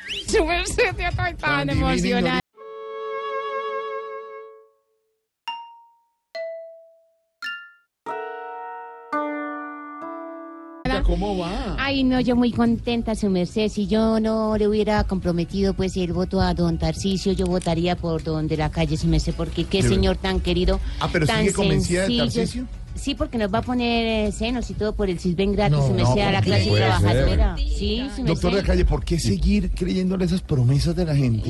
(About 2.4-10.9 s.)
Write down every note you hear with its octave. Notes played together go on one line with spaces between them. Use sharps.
A4 C#5
A#5
E5
F6 A6 F7
A#4 E5 F#5
D4
E4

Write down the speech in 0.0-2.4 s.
Su merced, yo estoy tan Divina emocionada.